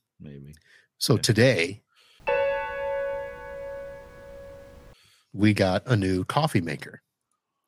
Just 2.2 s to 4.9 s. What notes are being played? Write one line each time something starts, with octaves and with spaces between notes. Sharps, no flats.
B4 C#5 A5 E7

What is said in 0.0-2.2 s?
maybe. So today